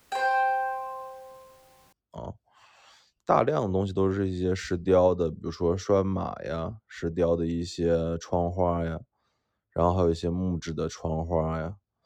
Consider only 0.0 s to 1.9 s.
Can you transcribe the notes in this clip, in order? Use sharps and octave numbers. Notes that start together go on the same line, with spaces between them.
C5 G5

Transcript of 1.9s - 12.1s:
啊，大量的东西都是一些石雕的，比如说拴马呀，石雕的一些窗花呀。然后还有一些木质的窗花呀，